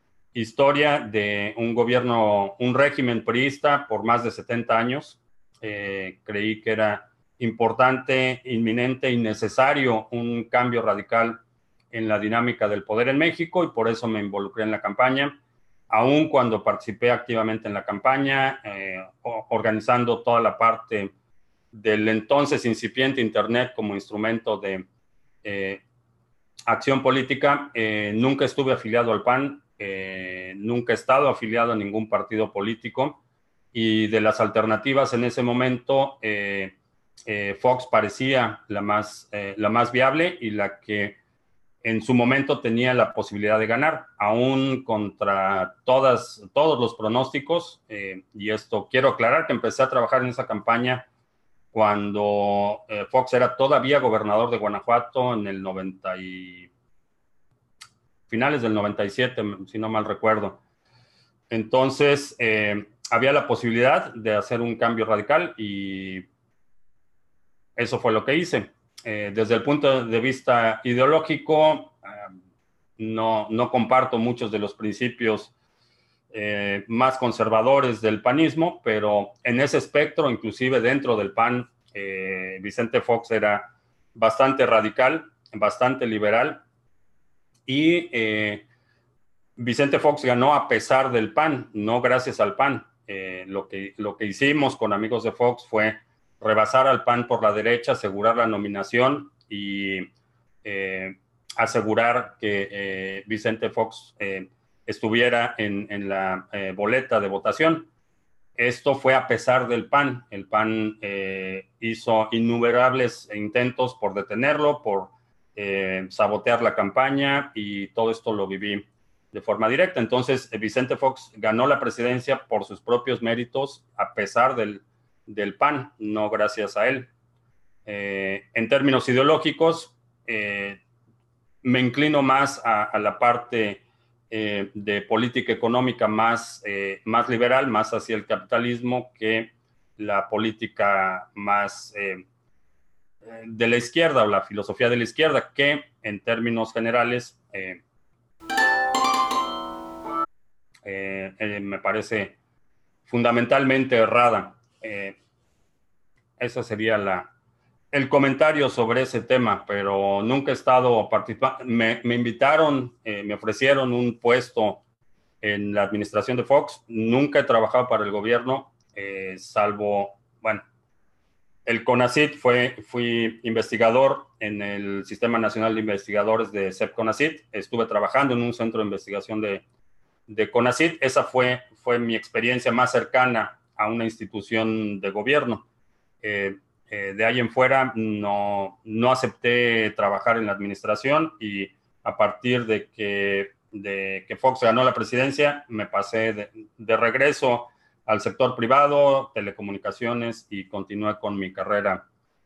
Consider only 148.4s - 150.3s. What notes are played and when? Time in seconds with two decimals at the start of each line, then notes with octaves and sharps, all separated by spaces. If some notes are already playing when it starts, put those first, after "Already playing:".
Already playing: A3 E4 E5
148.50 G5
148.57 G3 C4 F#4 B4 A5
148.95 C6
149.04 D6
149.14 C6
149.31 F#3 B3 E4 B4 C6
150.04 A3 E4 A4 D5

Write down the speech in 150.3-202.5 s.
eh, eh, me parece fundamentalmente errada. Ese sería la, el comentario sobre ese tema, pero nunca he estado participando. Me, me, invitaron, me ofrecieron un puesto en la administración de Fox. Nunca he trabajado para el gobierno, salvo, bueno, el CONACIT fue, fui investigador en el Sistema Nacional de Investigadores de CEP CONACIT. Estuve trabajando en un centro de investigación de, de CONACIT. Esa fue, fue mi experiencia más cercana a una institución de gobierno. Eh, eh, de ahí en fuera no, no acepté trabajar en la administración y a partir de que, de que Fox ganó la presidencia, me pasé de, regreso al sector privado, telecomunicaciones y continué con mi carrera